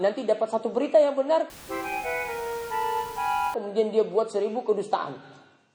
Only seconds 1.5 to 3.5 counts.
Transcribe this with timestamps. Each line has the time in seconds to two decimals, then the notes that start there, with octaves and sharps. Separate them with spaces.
1.68 E4 G4 C5 E6
1.83 G5 G#5
2.03 B4 E5 F#5 G#5
2.26 A#4
2.69 A4 A#4 A5 B5
3.15 G5 G#5 B5 F6